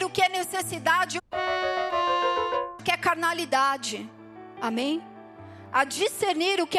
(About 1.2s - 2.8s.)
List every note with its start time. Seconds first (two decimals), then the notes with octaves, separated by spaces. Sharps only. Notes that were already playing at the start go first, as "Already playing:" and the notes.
1.33 F#4 D#5 F5
1.47 D5 E5
1.62 C#5 D#5
1.77 D#5 F5
1.92 F4 D5 E5
2.07 C5 D5
2.22 A#4 C5
2.36 A4 B4
2.52 B4 C#5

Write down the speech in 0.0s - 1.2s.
o que é necessidade e